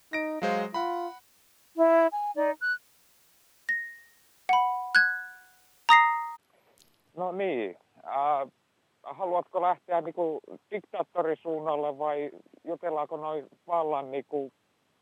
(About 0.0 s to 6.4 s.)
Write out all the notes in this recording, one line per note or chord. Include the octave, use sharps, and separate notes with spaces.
D#4 A#6 D7
F#3 G#3 C5 F5
F4 F#5 B5
E4
G#5
D#4 D5
F#6
A#6
F#5 B5
F#6 G#6
A#5 D#6 A#6 C7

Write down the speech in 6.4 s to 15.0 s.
No niin. Äh, haluatko lähteä niin kuin diktaattorisuunnalle vai jutellaanko noin vallan niin kuin